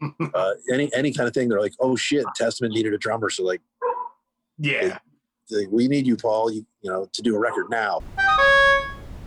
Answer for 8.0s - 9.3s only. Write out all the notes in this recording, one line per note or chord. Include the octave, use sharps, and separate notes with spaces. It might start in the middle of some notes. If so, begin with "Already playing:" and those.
G5
D#6
C#5